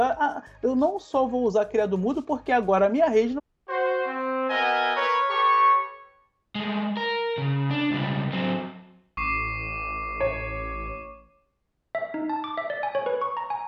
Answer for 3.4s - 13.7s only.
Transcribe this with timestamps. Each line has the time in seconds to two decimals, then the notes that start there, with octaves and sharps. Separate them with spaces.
3.68 F#4 C5
4.06 C4
4.50 B3 F#4 A#4 D#5 E5 G#5
4.95 A#4 B4 C#5
5.28 G4 A4 B4 C#5 C#6
6.55 G#3 A3
6.97 A#4
7.38 C#3
7.70 D4
7.91 C#2 G3
8.32 F#3 C4
9.17 A1 C#6 D6 C7
10.20 C#5
11.95 E5
12.14 D#4
12.29 A5
12.44 D6
12.57 E5
12.70 D5
12.83 G#5
12.95 C#5
13.06 B4
13.21 C#6
13.37 A#5
13.50 G#5